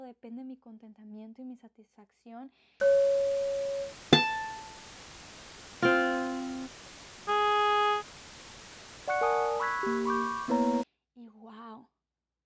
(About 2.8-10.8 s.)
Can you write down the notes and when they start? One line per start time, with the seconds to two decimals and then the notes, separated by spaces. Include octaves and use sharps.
2.81 C#5
4.13 A5
5.82 C4 F4
7.29 G#4
9.08 D5 F#5 C#6 F#6 C#7
9.21 A#4 D5 G#5 A5 D#6
9.60 B5 C#6 E6 F#6 G#6 B6
9.83 A#3 G4
10.05 B5 C#6 D6 G6
10.48 A#3 B3 E4 B4 C#5 A#5